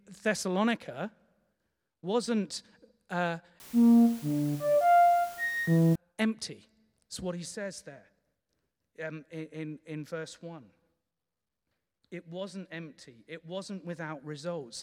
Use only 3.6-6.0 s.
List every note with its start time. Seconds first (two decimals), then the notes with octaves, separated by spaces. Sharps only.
3.73 A#3
4.22 D3
4.60 D5
4.81 F5
5.38 A#6
5.67 E3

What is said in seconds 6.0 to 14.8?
empty. It's what he says there um, in, in verse 1. It wasn't empty. It wasn't without results.